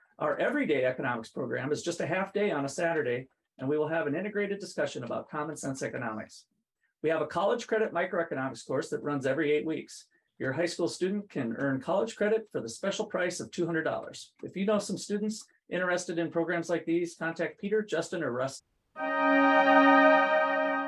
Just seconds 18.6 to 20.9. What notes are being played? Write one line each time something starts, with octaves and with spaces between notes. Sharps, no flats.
C#4 D#5 G5 A#5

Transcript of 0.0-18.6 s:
Our everyday economics program is just a half day on a Saturday, and we will have an integrated discussion about common sense economics. We have a college credit microeconomics course that runs every eight weeks. Your high school student can earn college credit for the special price of $200. If you know some students interested in programs like these, contact Peter, Justin, or Russ